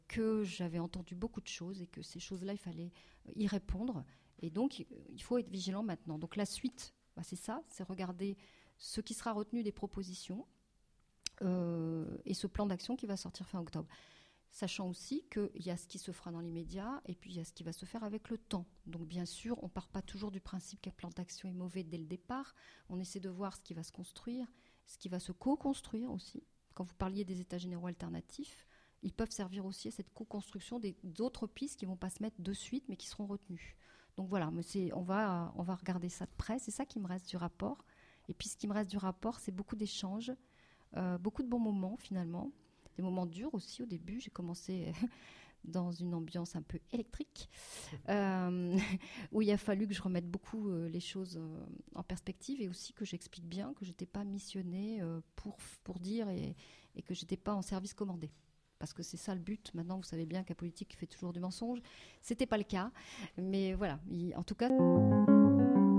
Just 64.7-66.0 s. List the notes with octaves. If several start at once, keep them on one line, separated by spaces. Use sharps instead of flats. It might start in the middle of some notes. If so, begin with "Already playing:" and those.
Already playing: C4
F3
G#2
G#3
G#3 C#4
G#2
B3
G3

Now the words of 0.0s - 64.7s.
que j'avais entendu beaucoup de choses et que ces choses-là, il fallait euh, y répondre. Et donc, il faut être vigilant maintenant. Donc la suite, bah, c'est ça, c'est regarder ce qui sera retenu des propositions euh, et ce plan d'action qui va sortir fin octobre. Sachant aussi qu'il y a ce qui se fera dans l'immédiat et puis il y a ce qui va se faire avec le temps. Donc bien sûr, on ne part pas toujours du principe qu'un plan d'action est mauvais dès le départ. On essaie de voir ce qui va se construire ce qui va se co-construire aussi. Quand vous parliez des états généraux alternatifs, ils peuvent servir aussi à cette co-construction d'autres pistes qui vont pas se mettre de suite, mais qui seront retenues. Donc voilà, on va, on va regarder ça de près. C'est ça qui me reste du rapport. Et puis ce qui me reste du rapport, c'est beaucoup d'échanges, euh, beaucoup de bons moments finalement, des moments durs aussi au début. J'ai commencé dans une ambiance un peu électrique, euh, où il a fallu que je remette beaucoup euh, les choses euh, en perspective et aussi que j'explique bien que je n'étais pas missionnée pour, pour dire et, et que je n'étais pas en service commandé. Parce que c'est ça le but. Maintenant, vous savez bien qu'un politique fait toujours du mensonge. C'était pas le cas, mais voilà. En tout cas,